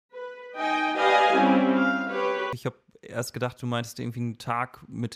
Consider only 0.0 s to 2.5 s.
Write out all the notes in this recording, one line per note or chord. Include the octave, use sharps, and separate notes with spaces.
B4
D#4 D#5 G5 G#5
G4 B4 D5 D#5 F5 G#5
G3 C4 C#4 E4
F5
G4 B4 C#5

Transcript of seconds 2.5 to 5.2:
Ich habe erst gedacht, du meintest irgendwie einen Tag mit